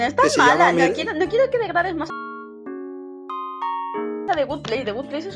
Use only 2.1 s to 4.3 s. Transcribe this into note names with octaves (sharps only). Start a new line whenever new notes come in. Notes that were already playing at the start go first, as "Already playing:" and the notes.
Already playing: A#3 D#4 G#4 C#6 F6
C#4 F#4
C6 D#6
A#5 C#6
A#3 D#4 G#4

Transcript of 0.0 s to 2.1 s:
no está mala, no, quiero, no quiero que degrades más